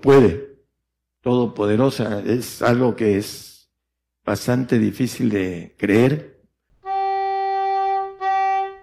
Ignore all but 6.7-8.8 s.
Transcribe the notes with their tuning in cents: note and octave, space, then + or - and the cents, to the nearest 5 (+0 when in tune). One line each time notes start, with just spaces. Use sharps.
G4 -15
G4 -25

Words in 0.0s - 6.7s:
puede, todo poderosa, es algo que es bastante difícil de creer,